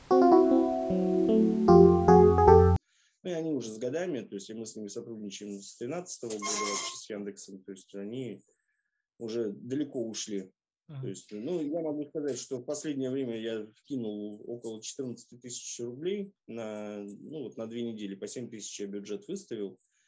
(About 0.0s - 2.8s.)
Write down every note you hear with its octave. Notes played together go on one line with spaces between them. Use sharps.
C4 F#4
F4
E4 F#4
C4
F#3
A3
F2 F4 G4
F2 F#4 G#4
G#4
F2 G4 A4